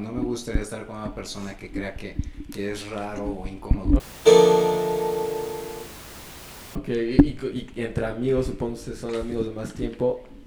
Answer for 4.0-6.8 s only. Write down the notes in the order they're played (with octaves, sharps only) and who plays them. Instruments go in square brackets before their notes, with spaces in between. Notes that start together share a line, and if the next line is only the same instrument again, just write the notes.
[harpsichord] D3 D#3 F3 A3 A#3 D4